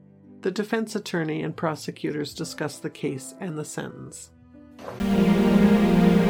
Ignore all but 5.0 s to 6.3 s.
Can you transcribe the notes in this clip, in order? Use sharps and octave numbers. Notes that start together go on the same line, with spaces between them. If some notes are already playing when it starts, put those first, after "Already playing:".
Already playing: G3 A#3
F3 G#3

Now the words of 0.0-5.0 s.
The defense attorney and prosecutors discussed the case and the sentence.